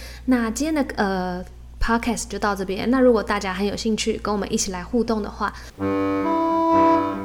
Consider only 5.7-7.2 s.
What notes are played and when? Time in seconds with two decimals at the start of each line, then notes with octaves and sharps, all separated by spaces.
5.79 G2
6.24 E4
6.71 G2